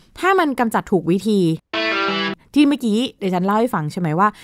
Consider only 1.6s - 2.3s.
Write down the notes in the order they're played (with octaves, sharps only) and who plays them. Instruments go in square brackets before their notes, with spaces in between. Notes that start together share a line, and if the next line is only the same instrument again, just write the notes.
[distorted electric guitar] A3 [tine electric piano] E4
[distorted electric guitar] G3 [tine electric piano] G4
[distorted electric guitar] E3 [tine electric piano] G3